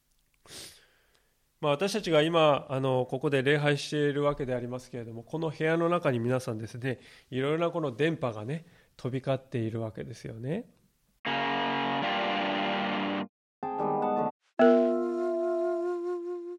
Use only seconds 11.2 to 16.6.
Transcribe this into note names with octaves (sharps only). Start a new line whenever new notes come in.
C#3 A#3
G2 A#3 D4 F4 G4
C4 G#4 G5 A5
D#3 G3 G#3 B3
B3 F#5 A5
D3 F3 A3 A5
B3 F4 A#4 E5